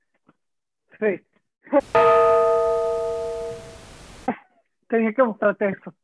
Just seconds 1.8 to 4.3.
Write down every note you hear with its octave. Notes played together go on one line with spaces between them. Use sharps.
A#4 E5 A5 D#6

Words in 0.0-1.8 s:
Sí.